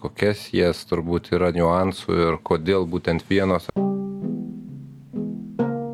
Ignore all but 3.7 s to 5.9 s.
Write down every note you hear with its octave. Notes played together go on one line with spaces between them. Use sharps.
C#3 G3 G4
E3 G#3 B3
C#3
E3 G#3 B3
C#3 A#3 A#4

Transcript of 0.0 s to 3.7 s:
kokias jas turbūt yra niuansų ir kodėl būtent vienos